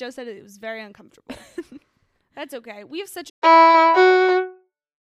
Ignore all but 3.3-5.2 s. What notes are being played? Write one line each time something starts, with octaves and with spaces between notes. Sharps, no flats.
E4
F#4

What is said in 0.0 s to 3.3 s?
Joe said it was very uncomfortable. That's okay. We have such